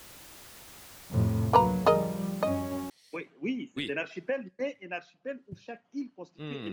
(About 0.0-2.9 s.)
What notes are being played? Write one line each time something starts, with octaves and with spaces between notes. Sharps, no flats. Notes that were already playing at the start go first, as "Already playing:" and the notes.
F2 A2 C3
D2 F#3 A#3 B4 A#5
F3 G3 G#4 A#4 D#5
F#2 C#4 D#5